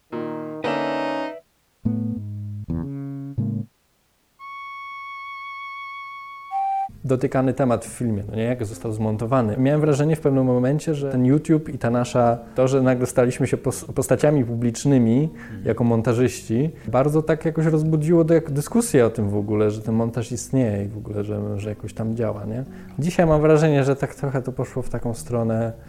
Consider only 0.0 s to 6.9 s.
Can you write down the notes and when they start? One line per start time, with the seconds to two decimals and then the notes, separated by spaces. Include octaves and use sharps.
0.12 A#2 D#3
0.64 D3 A#3 C#4 D#4 B4 D5 E5
1.85 A2 A3 B3
2.16 G#2
2.68 F#1 E2
2.83 C#3
3.38 A2 C#3 G#3 A#3
4.40 C#6
6.52 G5